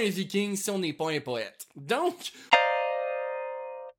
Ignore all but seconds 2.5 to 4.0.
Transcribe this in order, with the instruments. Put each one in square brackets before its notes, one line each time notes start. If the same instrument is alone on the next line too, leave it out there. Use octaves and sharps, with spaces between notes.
[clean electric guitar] C5 D5 D#5 F5 A#5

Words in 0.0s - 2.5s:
un viking si on n'est pas un poète. Donc,